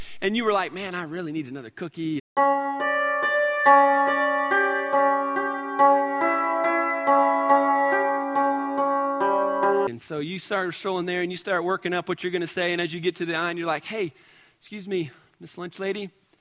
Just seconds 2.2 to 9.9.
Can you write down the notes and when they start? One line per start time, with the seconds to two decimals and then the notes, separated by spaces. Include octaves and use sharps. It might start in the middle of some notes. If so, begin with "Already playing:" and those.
2.37 C#4
2.80 D5
3.22 D5
3.66 C#4
4.07 D5
4.51 G4
4.93 C#4
5.36 G4
5.79 C#4
6.21 E4
6.64 E4
7.07 C#4
7.49 C#4
7.92 G4
8.35 C#4
8.78 C#4
9.20 G3
9.63 G3